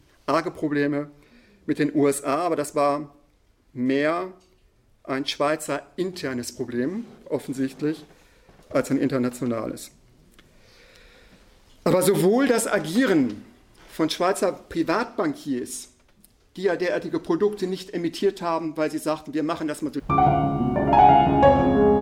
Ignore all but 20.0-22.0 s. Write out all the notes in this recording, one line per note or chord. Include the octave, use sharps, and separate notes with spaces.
C#2 D6
F#5
C#2 F5
C#2
B2
C#2 D5
F5
C#2 G#5
F#5
C#2 F5
C#2
F2 C#5
F2
G#3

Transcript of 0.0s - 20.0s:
arge Probleme mit den USA, aber das war mehr ein Schweizer internes Problem, offensichtlich, als ein internationales. Aber sowohl das Agieren von Schweizer Privatbankiers, die ja derartige Produkte nicht emittiert haben, weil sie sagten, wir machen das mal so